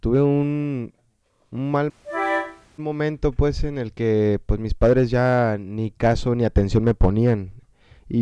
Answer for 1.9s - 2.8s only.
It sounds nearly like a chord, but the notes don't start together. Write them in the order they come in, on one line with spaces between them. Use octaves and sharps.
D5 E4 G4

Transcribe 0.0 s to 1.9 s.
tuve un, un mal